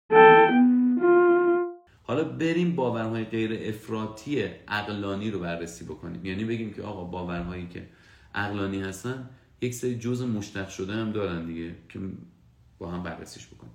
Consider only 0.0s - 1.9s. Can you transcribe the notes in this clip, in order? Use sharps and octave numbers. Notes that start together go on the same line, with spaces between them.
A4 G5
B3
F4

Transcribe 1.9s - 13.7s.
حالا بریم باورهای غیر افراطی عقلانی رو بررسی بکنیم. یعنی بگیم که آقا باورهایی که عقلانی هستن یک سری جزء مشتق شده هم دارن دیگه که با هم بررسیش بکنیم.